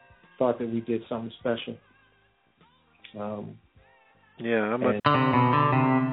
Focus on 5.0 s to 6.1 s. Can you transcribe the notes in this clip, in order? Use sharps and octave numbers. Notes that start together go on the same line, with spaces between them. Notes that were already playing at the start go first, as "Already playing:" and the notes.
D3
C3
B2
D3
C3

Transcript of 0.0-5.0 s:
thought that we did something special. Um, Yeah. I'm going